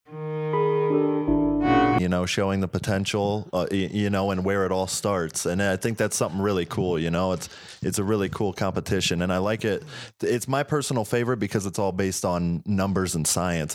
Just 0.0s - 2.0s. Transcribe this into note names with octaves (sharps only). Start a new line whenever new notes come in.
D#3
G#4 B5
D4 G4 A4
G#1 D4 E4
A#2 C#3 F#4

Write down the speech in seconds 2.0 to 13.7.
you know showing the potential, uh, you know, and where it all starts. And I think that's something really cool. You know, it's it's a really cool competition, and I like it. It's my personal favorite because it's all based on numbers and science.